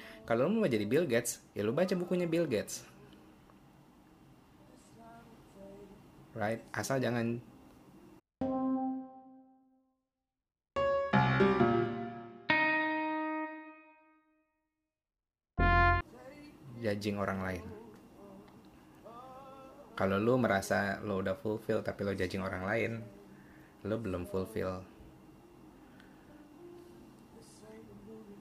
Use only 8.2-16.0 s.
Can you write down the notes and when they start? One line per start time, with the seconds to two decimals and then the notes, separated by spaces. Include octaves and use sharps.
8.41 C4
10.76 C#5
11.13 C2
11.40 G3
11.60 A#2
12.50 D#4
15.59 F1 F4